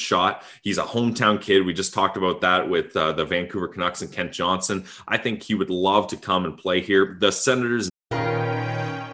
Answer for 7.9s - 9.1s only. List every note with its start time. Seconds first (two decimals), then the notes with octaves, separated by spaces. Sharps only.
8.11 A#2 D#3 C#4 F4 A#4 B4 G5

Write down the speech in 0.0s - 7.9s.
shot. He's a hometown kid. We just talked about that with uh, the Vancouver Canucks and Kent Johnson. I think he would love to come and play here. The Senators